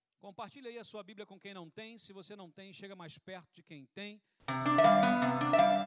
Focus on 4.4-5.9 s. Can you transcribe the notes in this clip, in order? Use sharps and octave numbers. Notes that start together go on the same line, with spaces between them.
C3
D4
E5
G3 F5
B3
C3
D4
E5
G3 F5